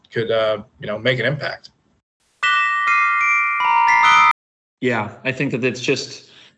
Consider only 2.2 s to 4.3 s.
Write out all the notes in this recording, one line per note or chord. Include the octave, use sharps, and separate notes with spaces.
D6 F#6 A#6 B6 E7 G7
D6 F6 C7 D#7
D7
A#5 B5
A6 B6 C7
D#6 E6 F#6 D7 G7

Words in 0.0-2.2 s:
could uh, you know make an impact.